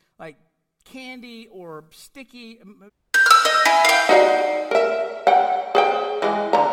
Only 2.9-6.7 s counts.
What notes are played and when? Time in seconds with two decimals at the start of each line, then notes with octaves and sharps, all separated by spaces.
3.14 G6
3.26 E6 F6
3.45 D#5
3.65 E4 G#5
3.85 F5 G5
4.09 D#4 F#4 D5
4.71 A#4 E5
5.27 F#5 G5
5.75 G#4 C5 G5
6.22 E3 G#3
6.53 D3 A#5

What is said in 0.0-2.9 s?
like candy or sticky,